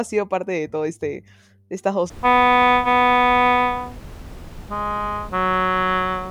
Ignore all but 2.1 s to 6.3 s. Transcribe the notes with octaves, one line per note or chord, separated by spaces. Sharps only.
B3
B3
G#3
F#3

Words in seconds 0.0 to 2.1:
sido parte de todo este, de estas dos